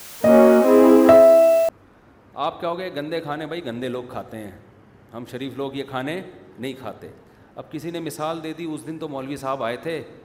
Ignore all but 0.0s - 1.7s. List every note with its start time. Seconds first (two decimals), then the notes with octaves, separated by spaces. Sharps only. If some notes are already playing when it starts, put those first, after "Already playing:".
0.24 A#3 C#4 F#4 D#5
0.66 C4 E4 G#4
1.09 E5